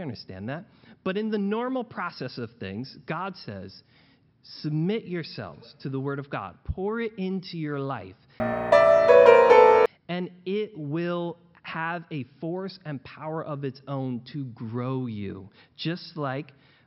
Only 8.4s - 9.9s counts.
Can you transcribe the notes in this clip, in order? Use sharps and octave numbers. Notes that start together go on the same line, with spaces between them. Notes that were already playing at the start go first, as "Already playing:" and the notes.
Already playing: A#1 A#2 D#5
D5 E5
B4 C#5
A#4 C5
A4 B4